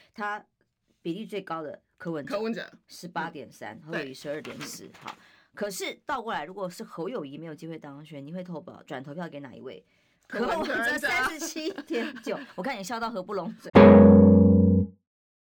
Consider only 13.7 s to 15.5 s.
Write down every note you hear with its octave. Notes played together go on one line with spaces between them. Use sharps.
F#2 G#3 B3 G#4 A#4 C#5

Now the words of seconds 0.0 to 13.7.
他比例最高的柯文哲，柯文哲十八点三，侯友谊十二点四。好。可是倒过来，如果是侯友谊没有机会当选，你会投保转投票给哪一位？可我这三十七点九， 我看你笑到合不拢嘴。